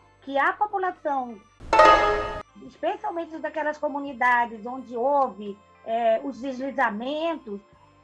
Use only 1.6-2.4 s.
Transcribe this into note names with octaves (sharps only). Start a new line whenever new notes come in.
A4
D#5
G#4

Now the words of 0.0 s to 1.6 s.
que a população,